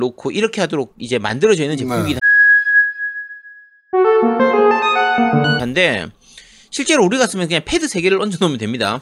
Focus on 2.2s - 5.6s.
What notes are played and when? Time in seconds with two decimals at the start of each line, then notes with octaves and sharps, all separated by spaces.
2.22 G#6
3.93 F#4
4.04 A4
4.22 A#3
4.40 C5
4.53 G#4
4.71 A5
4.82 D#6
4.95 F#5
5.18 A#3
5.33 D3
5.44 F#6